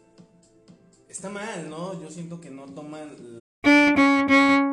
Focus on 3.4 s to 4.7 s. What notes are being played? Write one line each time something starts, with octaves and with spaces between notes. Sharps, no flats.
D4
C#4
C#4